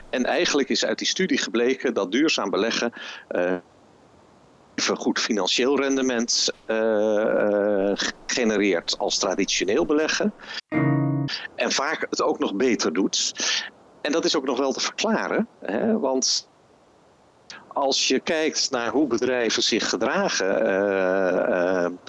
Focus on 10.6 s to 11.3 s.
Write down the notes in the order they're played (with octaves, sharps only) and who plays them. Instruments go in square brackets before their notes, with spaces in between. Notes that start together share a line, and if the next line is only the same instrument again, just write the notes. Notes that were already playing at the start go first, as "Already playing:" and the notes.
[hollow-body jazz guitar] C#3 E3 A#3 D#4